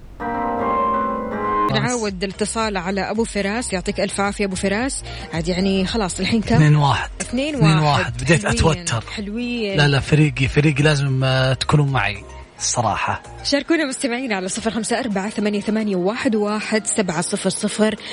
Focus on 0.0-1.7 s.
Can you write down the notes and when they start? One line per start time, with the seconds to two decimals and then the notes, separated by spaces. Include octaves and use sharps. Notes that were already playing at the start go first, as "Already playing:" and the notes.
0.20 G2 A#3 G5 B5
0.34 C4
0.58 A2 G3 C#4 C6
0.94 C4 B4
1.31 G#2 G#3 G4
1.44 D#4 F#5 C6